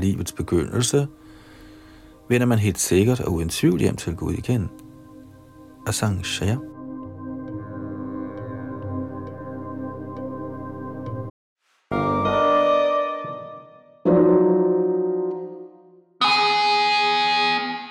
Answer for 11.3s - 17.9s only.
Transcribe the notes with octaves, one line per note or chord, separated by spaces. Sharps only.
G1 A#4 F5 D6
B3 D4 A#4 D5 D#5
F3 F#3 D#4 F4 C5 D5
B3 G#5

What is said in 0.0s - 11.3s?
livets begyndelse, vender man helt sikkert og uden tvivl hjem til Gud igen. Asang Shaya.